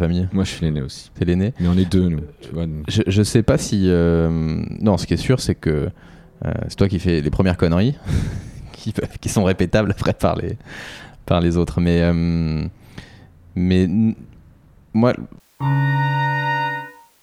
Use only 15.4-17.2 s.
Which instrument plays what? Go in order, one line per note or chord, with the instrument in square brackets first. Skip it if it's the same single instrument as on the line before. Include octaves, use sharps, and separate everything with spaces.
[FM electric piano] C#3 [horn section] D4 B4 A#5